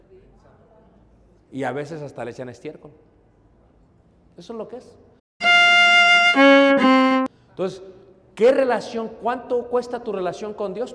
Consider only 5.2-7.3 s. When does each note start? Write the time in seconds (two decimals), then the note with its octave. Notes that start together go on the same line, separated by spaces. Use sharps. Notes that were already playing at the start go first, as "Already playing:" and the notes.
5.43 F5
6.36 C#4
6.79 C4